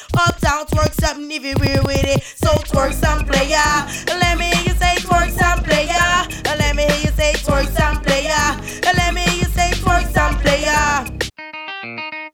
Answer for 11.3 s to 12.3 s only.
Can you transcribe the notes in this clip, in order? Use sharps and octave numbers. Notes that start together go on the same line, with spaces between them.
D#4
D#4
G4
A#2
D#4
D#4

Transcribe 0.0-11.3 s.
17 twerk something if you real with it. Holly Grove twerk something if you real with it. East Show twerk something if you real with it. Uptown twerk something if you real with it. So twerk some player. Let me hear you say twerk some player. Let me hear you say twerk some player. Let me hear you say twerk some player.